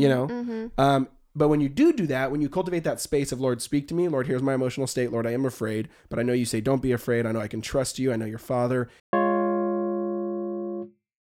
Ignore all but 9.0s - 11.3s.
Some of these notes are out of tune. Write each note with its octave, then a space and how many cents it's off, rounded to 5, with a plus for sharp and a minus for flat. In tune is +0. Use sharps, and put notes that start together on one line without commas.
G#3 -10 F4 +0 C#5 +0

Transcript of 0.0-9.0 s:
you know? Mm-hmm. Um, but when you do do that, when you cultivate that space of Lord, speak to me, Lord, here's my emotional state, Lord, I am afraid, but I know you say don't be afraid. I know I can trust you. I know your Father,